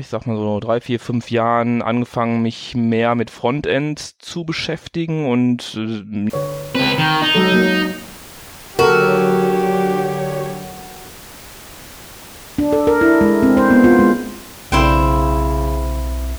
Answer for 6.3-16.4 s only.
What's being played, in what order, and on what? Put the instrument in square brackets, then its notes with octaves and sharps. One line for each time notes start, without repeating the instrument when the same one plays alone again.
[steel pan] D3 B4 C#5
[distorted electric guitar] C#2 B4 [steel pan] C4
[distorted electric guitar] D#3
D#4
[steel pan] F#3 G#3 A4
F#3 A#3
[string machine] D3 F#3 C#5 [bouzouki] F#4 [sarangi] G4 [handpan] A4 A#4
[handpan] D4
A4
A#4
E4
G#3
C4
C5
B3
F4
G#3
[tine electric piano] B1 C4 [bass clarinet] C#3 [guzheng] E4 C5 G5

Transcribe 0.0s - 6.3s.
ich sag mal so drei, vier, fünf Jahren angefangen, mich mehr mit Frontend zu beschäftigen und äh,